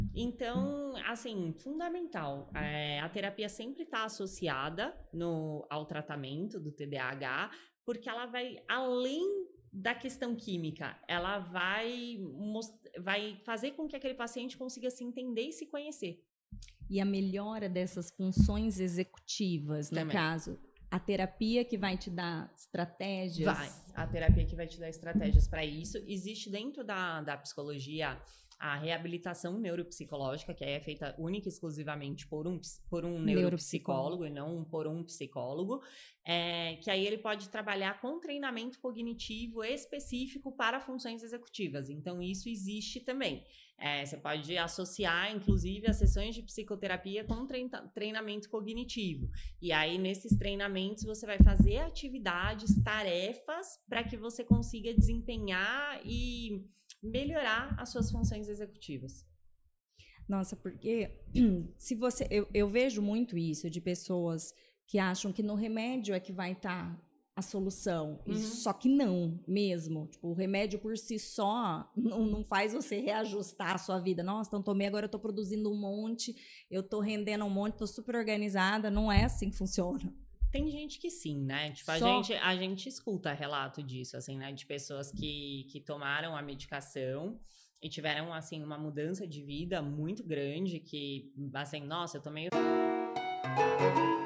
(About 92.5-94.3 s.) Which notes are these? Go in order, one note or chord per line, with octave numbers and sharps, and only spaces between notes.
A#3 E4 F#4
F#5
C3
F2 A4 B4 G#5
C#3 F#3 A#3 C#4 A#4
E4 A#5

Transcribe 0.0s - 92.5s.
Então, assim, fundamental. É, a terapia sempre está associada no, ao tratamento do TDAH, porque ela vai além da questão química, ela vai, vai fazer com que aquele paciente consiga se entender e se conhecer. E a melhora dessas funções executivas, no Também. caso, a terapia que vai te dar estratégias. Vai. A terapia que vai te dar estratégias para isso. Existe dentro da, da psicologia a reabilitação neuropsicológica, que é feita única e exclusivamente por um, por um neuropsicólogo e não por um psicólogo, é, que aí ele pode trabalhar com treinamento cognitivo específico para funções executivas. Então, isso existe também. É, você pode associar, inclusive, as sessões de psicoterapia com treinamento cognitivo. E aí, nesses treinamentos, você vai fazer atividades, tarefas, para que você consiga desempenhar e melhorar as suas funções executivas. Nossa, porque se você. Eu, eu vejo muito isso de pessoas que acham que no remédio é que vai estar tá a solução. Uhum. Só que não, mesmo. Tipo, o remédio por si só não, não faz você reajustar a sua vida. Nossa, então tomei, agora eu tô produzindo um monte, eu tô rendendo um monte, tô super organizada. Não é assim que funciona. Tem gente que sim, né? Tipo, a, gente, a gente escuta relato disso, assim, né? De pessoas que, que tomaram a medicação e tiveram, assim, uma mudança de vida muito grande, que, assim, nossa, eu tomei o